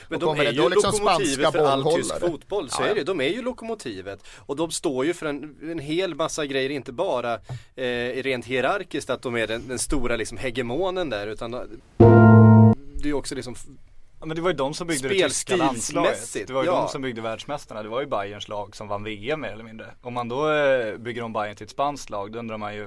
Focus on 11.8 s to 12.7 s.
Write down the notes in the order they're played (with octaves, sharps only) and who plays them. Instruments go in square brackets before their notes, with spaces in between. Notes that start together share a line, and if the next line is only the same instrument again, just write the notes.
[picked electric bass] A2 [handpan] F4 A#4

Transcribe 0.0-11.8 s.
Men de är ju liksom lokomotivet för all tysk fotboll, så ja, är det. De är ju lokomotivet. Och de står ju för en, en hel massa grejer, inte bara eh, rent hierarkiskt att de är den, den stora liksom hegemonen där, utan